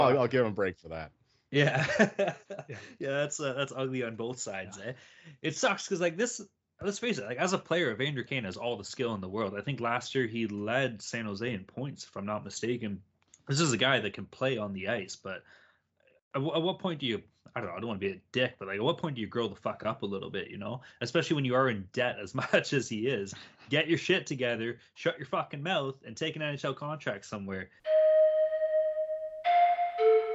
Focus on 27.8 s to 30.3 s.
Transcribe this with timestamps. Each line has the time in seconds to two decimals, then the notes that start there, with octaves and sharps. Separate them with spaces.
27.85 D#5
29.45 F5
29.98 A4